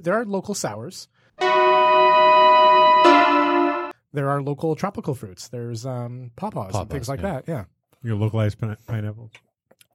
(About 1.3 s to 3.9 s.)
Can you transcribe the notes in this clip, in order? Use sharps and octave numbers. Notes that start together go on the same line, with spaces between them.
F#4 D#5 B5
D4 F4 E6